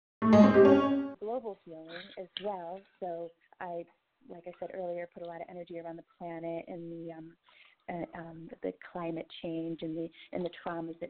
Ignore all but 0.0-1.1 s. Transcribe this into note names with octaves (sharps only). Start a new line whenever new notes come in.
A3
G#3
C4
G4
C#4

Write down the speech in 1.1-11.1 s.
global healing as well. So I, like I said earlier, put a lot of energy around the planet and the um, uh, um, the climate change and the and the traumas that